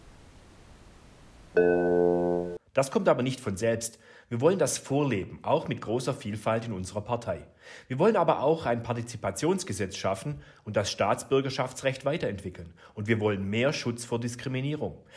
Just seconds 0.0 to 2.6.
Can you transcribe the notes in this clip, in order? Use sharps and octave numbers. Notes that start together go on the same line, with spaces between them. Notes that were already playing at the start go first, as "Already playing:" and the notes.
F2 A4